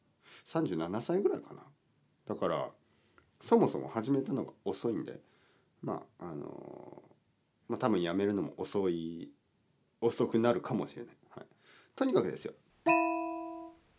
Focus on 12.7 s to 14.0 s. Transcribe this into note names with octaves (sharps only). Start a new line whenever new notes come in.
E4 E5 F5 B5 D#7 E7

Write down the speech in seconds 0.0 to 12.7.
37歳ぐらいかな。だからそもそも始めたのが遅いんでまああのまあ多分やめるのも遅い遅くなるかもしれない。はい、とにかくですよ。